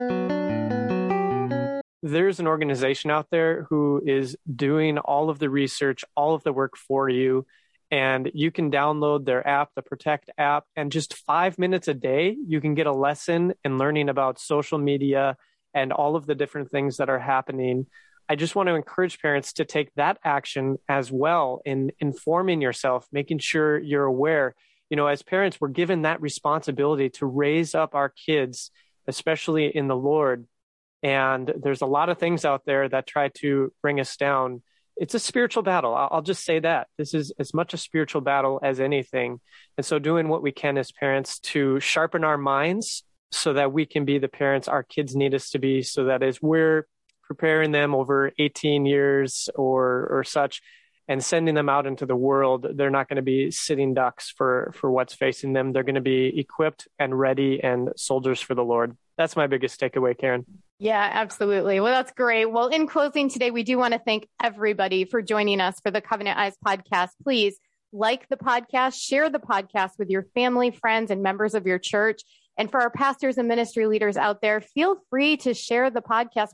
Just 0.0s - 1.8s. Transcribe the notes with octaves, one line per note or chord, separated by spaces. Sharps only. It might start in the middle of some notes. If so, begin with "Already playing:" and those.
Already playing: B3
F#3
D4
A2
B3
F#3
G4
B2
C#4